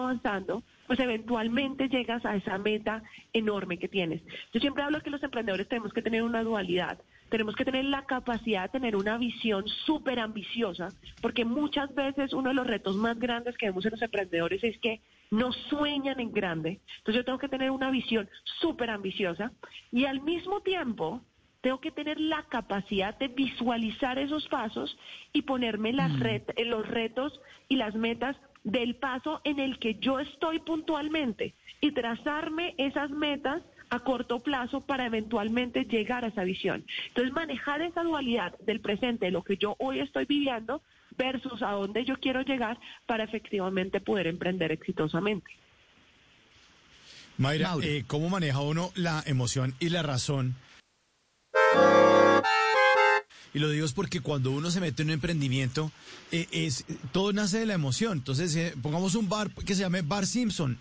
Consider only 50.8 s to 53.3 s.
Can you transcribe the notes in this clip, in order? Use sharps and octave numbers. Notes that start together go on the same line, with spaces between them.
A4 A#4 C5 D#5
G#2 F3 A#3 C#4 C#5 D6
A4 G5 A5 A#5 F6
G#4 C5 G#5 C6 C#6
G#4 A4 C5 F5 A5 A#5